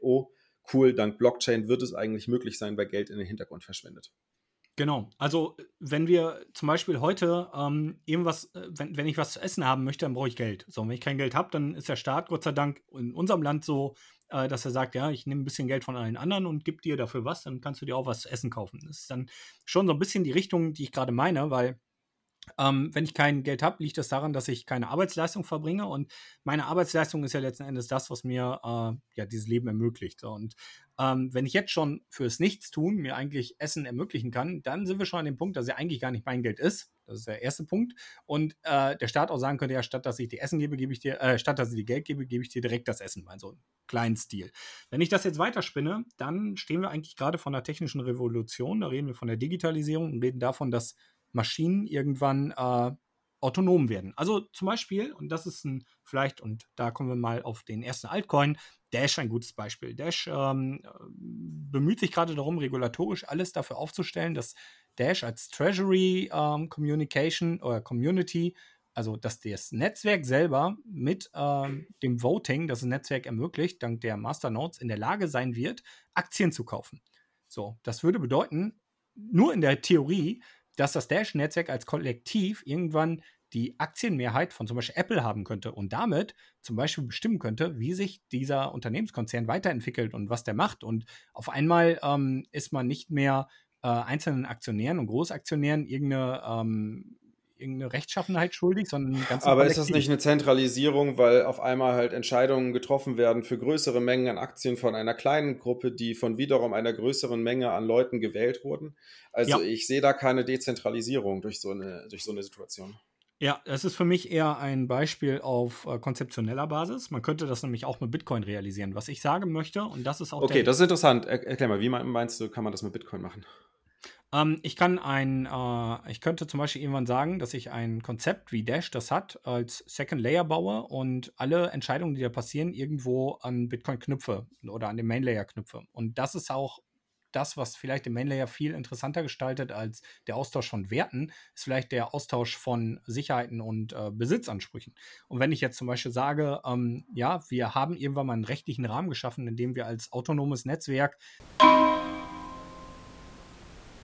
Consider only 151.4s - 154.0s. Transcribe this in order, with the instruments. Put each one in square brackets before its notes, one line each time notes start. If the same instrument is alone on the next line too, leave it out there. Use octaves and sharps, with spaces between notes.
[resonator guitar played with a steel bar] F3 C4 D#5 [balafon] D#4 B5 C6